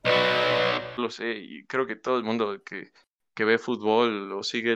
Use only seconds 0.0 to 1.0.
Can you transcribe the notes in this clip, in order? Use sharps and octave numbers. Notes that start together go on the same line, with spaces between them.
B1 F#3 B4 D5 D#5